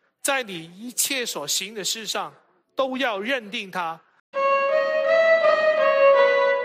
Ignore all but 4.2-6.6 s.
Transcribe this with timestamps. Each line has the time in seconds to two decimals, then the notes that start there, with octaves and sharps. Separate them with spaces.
4.35 C#5
4.70 D#5
5.06 E5
5.43 D#5
5.79 C#5
6.16 B4